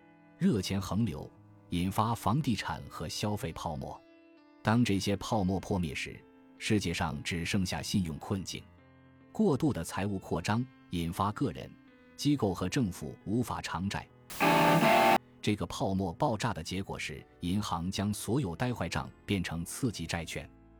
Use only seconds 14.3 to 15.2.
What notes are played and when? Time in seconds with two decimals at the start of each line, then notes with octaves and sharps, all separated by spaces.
14.42 E3 D4 G4 G#5
14.82 A#3 D4 F4 G4 E5 F5